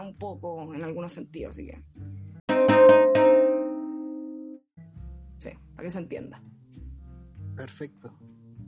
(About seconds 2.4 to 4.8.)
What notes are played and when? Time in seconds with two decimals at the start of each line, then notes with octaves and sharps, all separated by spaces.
2.49 C4 D#4
2.68 C4 D#4
2.89 D#4
3.15 C4 D#4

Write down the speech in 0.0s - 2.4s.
un poco en algunos sentidos, así que.